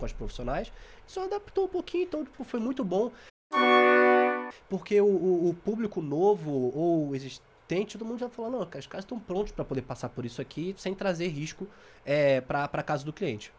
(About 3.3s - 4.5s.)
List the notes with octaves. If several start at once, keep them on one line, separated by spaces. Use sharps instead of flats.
B3 D4 F#4 C#6